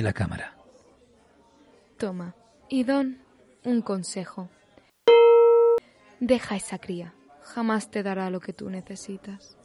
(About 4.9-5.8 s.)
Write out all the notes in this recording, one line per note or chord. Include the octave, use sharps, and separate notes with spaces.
A#4